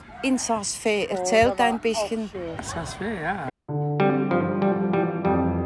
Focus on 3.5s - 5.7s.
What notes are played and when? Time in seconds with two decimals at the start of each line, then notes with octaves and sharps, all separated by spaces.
3.68 D3
4.00 G3 C4
4.31 G2 F3
4.62 F3 G3
4.93 E3 G3
5.25 F2 G3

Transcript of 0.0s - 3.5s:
in Sasfe. Erzählt ein bisschen. Das wäre, ja.